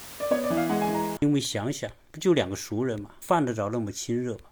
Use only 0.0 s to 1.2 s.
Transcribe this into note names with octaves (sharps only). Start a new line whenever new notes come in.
D5
B3 C#5
D5
E3
F5
G#3 F#5
G#5
E3
A#5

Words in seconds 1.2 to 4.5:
因为想想，不就两个熟人嘛，犯得着那么亲热吗？